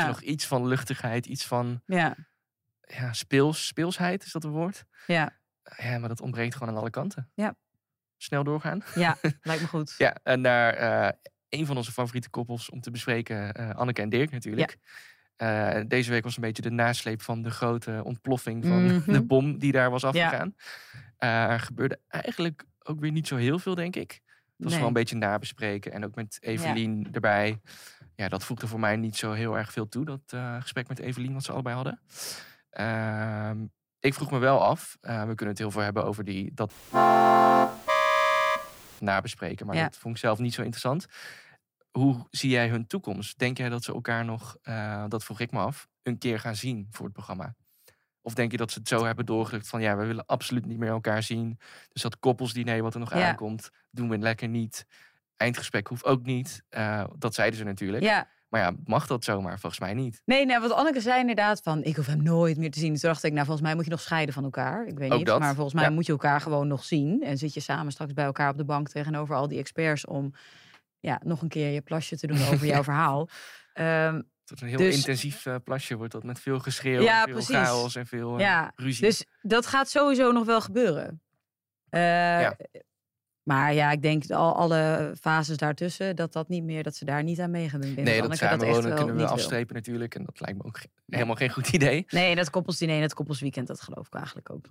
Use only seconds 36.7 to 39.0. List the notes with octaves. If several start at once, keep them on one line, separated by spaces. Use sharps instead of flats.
C3 A3 C4 F4
C#5 D#5 B5 C6 D6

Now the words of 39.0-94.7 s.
nabespreken, maar Ja. dat vond ik zelf niet zo interessant. Hoe zie jij hun toekomst? Denk jij dat ze elkaar nog, eh, dat vroeg ik me af, een keer gaan zien voor het programma? Of denk je dat ze het zo hebben doorgedrukt van ja, we willen absoluut niet meer elkaar zien. Dus dat koppelsdiner wat er nog Ja. aankomt, doen we lekker niet. Eindgesprek hoeft ook niet. Eh, dat zeiden ze natuurlijk. Ja, Maar ja, mag dat zomaar? Volgens mij niet. nee, nou, wat Anneke zei inderdaad van, ik hoef hem nooit meer te zien. Toen dacht ik, nou, volgens mij moet je nog scheiden van elkaar. Ik weet Ook niet, dat, maar volgens mij ja. moet je elkaar gewoon nog zien. En zit je samen straks bij elkaar op de bank tegenover al die experts om ja, nog een keer je plasje te doen over jouw verhaal. Ehm, Tot een heel Dus- intensief eh, plasje wordt dat met veel geschreeuw, Ja, en veel precies. chaos en veel eh, Ja, ruzie. Dus dat gaat sowieso nog wel gebeuren. Eh, Ja. Maar ja, ik denk al alle fases daartussen, dat dat niet meer, dat ze daar niet aan mee gaan doen. Nee, dat samenwonen kunnen we wil. afstrepen natuurlijk. En dat lijkt me ook helemaal geen goed idee. Nee, dat koppelsdiner en dat koppelsweekend, dat geloof ik eigenlijk ook niet.